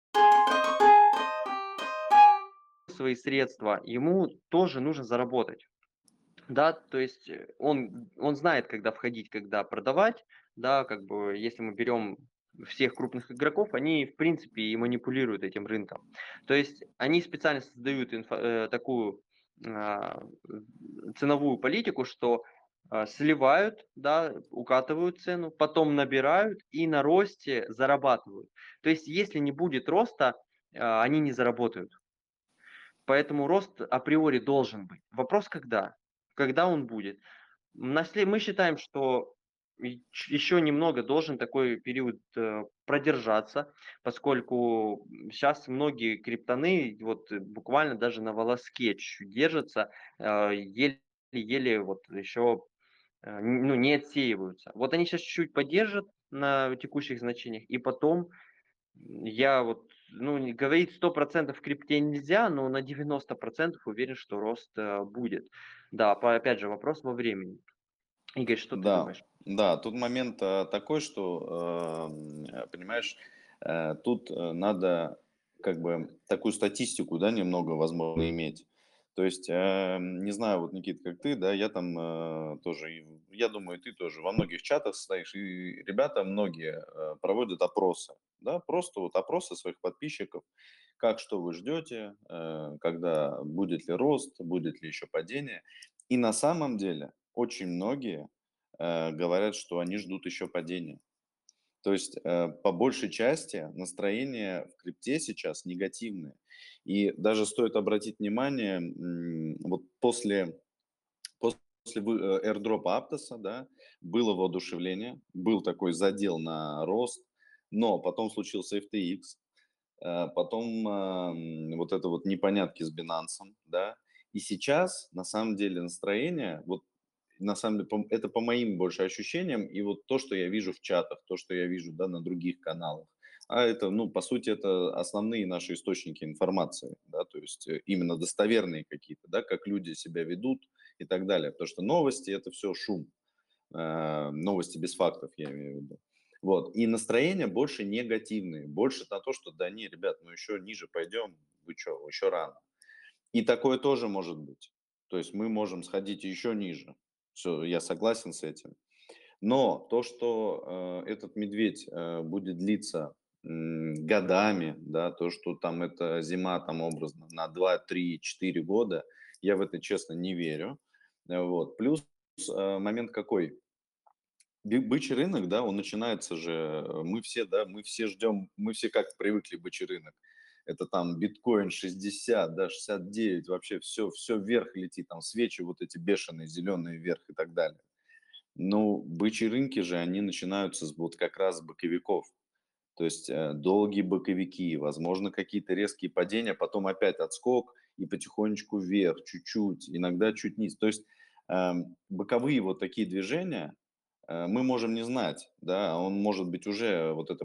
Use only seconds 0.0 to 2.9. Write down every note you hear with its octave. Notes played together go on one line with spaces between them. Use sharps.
G#4 C6
C6
C5 D#5 C6
C#6
G#4 A5
C5 D#5
G4
C5 D#5
G4 G#5